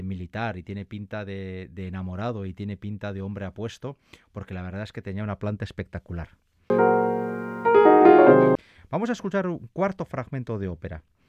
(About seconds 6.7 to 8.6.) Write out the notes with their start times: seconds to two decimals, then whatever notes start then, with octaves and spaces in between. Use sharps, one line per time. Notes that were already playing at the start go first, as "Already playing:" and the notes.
Already playing: A#2 F#3 G#4 C5
6.78 F#4 A#4
7.65 A#4
7.74 G#4
7.85 D#4 F#4
8.00 F#4
8.05 F4 G#4
8.18 C#5
8.27 C3 D#3 F#3 G#4 C5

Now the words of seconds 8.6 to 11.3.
Vamos a escuchar un cuarto fragmento de ópera